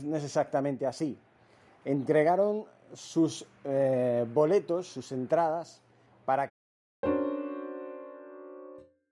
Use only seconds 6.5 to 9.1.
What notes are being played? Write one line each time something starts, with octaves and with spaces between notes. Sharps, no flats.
C#4 D4 F#4 A#4 C5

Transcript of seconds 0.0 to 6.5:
exactamente así. Entregaron sus eh, boletos, sus entradas, para